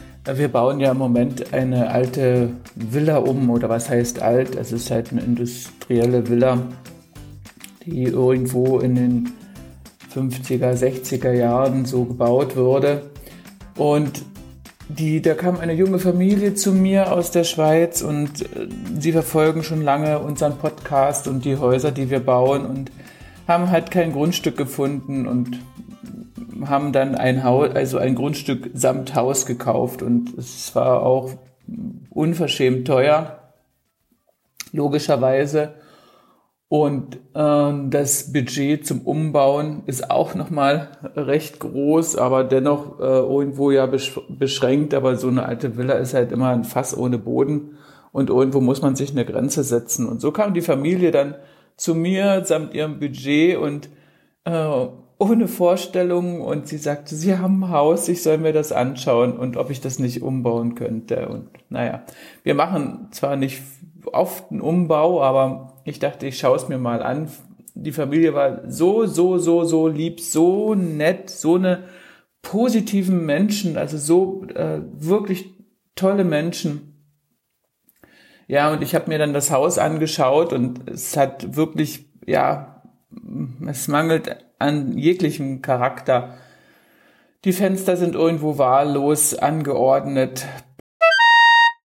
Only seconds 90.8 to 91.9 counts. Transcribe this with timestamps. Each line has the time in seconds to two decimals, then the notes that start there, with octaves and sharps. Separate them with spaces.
91.02 E5
91.11 G6
91.19 A#5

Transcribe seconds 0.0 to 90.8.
Wir bauen ja im Moment eine alte Villa um, oder was heißt alt? Es ist halt eine industrielle Villa, die irgendwo in den 50er, 60er Jahren so gebaut wurde. Und die, da kam eine junge Familie zu mir aus der Schweiz und äh, sie verfolgen schon lange unseren Podcast und die Häuser, die wir bauen und haben halt kein Grundstück gefunden und haben dann ein Haus, also ein Grundstück samt Haus gekauft und es war auch unverschämt teuer, logischerweise. Und äh, das Budget zum Umbauen ist auch nochmal recht groß, aber dennoch äh, irgendwo ja beschränkt. Aber so eine alte Villa ist halt immer ein Fass ohne Boden und irgendwo muss man sich eine Grenze setzen. Und so kam die Familie dann zu mir samt ihrem Budget und äh, ohne Vorstellungen und sie sagte, sie haben ein Haus, ich soll mir das anschauen und ob ich das nicht umbauen könnte. Und naja, wir machen zwar nicht oft einen Umbau, aber ich dachte, ich schaue es mir mal an. Die Familie war so, so, so, so lieb, so nett, so eine positiven Menschen, also so äh, wirklich tolle Menschen. Ja, und ich habe mir dann das Haus angeschaut und es hat wirklich, ja, es mangelt an jeglichem Charakter. Die Fenster sind irgendwo wahllos angeordnet